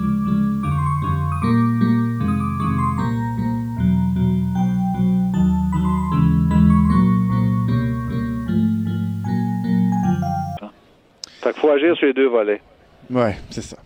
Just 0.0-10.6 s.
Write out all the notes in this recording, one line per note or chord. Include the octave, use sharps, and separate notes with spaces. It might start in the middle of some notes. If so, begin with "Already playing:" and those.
Already playing: D2 C#3 F3 G#3 D6
D2 C#3 F3 G#3
F2 D3 G3 D6
C#6
C6
C#6
F2 D3 G3
D#6
A#2 G3 A#3 D6
A#2 G3 A#3
F2 C3 D#3 G#3
D#6
D6
F2 C3 D#3 G#3 C#6
C6
C2 A#2 G3 A#3 A#5
C2 A#2 G3 A#3
E2 B2 F#3
E2 B2 F#3
C2 B2 F#3 G5
C2 B2 F#3
D#2 D#3 F#3 A5
D#2 D#3 F#3 B5
C6
B5
D#2 C#3 E3 G#3
D#2 C#3 E3 G#3 B5
C#6
C6
C2 A#2 F#3 A#3 C#6
C2 A#2 F#3 A#3
C#2 B2 G3 A#3
C#2 B2 G3 A#3
G#2 F3 A3
G#2 F3 A3
A#2 F#3 A#3 G#5
A#2 F#3 A#3
G#5
F#2 D3 F3 G5
F5